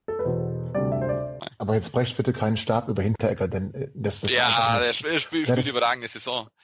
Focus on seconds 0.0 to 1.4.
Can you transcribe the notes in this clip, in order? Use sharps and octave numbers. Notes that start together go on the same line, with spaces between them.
A4
B4
E2 B2 B3 C5
D2 C3 G3 D5
E5
C5
D5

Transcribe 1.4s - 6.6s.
Aber jetzt brecht bitte keinen Stab über Hinteregger, denn äh, das, das Ja, der spielt, spielt, spielt überragende Saison.